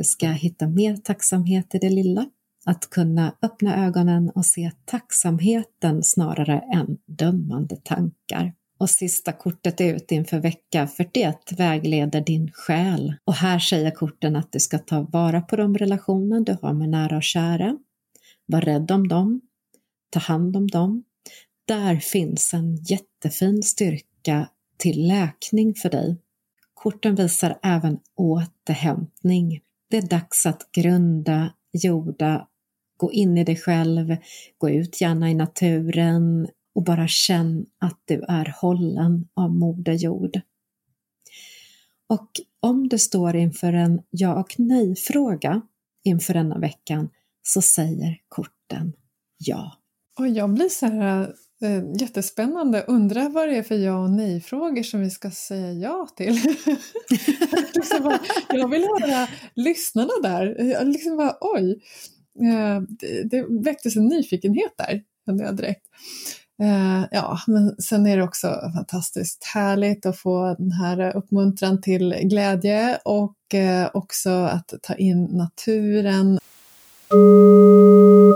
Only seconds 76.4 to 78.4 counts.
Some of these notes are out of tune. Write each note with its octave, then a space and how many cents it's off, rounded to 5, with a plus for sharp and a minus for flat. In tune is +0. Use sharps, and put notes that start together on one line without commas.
G3 +0 G#4 +0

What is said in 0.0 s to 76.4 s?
ska hitta mer tacksamhet i det lilla, att kunna öppna ögonen och se tacksamheten snarare än dömande tankar. Och sista kortet ut inför vecka 41 vägleder din själ. Och här säger korten att du ska ta vara på de relationer du har med nära och kära. Var rädd om dem. Ta hand om dem. Där finns en jättefin styrka till läkning för dig. Korten visar även återhämtning. Det är dags att grunda, jorda gå in i dig själv, gå ut gärna i naturen och bara känn att du är hållen av Moder Jord. Och om du står inför en ja och nej-fråga inför denna veckan så säger korten ja. Och jag blir så här äh, jättespännande, undrar vad det är för ja och nej-frågor som vi ska säga ja till. liksom jag vill höra lyssnarna där, jag liksom bara oj, äh, det, det väcktes en nyfikenhet där, kände jag direkt. Uh, ja, men sen är det också fantastiskt härligt att få den här uppmuntran till glädje och uh, också att ta in naturen.